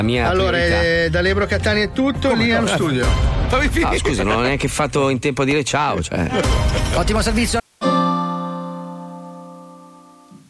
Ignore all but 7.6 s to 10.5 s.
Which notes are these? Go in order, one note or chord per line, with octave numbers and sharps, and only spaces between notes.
F3 C4 D4 F4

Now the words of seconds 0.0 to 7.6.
mia. Allora, eh, da Lebro Catania è tutto, lì è uno studio. Ah, scusa, non ho neanche fatto in tempo a dire ciao. Cioè. Ottimo servizio